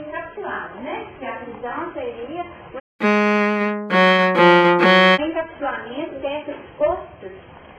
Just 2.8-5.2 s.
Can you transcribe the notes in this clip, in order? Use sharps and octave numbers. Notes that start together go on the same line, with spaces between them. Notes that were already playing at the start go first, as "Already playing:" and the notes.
G#3
F#3
F3
F#3